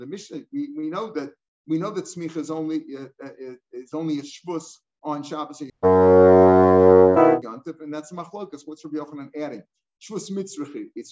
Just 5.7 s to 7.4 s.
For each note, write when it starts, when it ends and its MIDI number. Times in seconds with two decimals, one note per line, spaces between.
5.83 7.11 42
7.16 7.33 47
7.16 7.33 51
7.16 7.33 58
7.16 7.33 59
7.16 7.33 64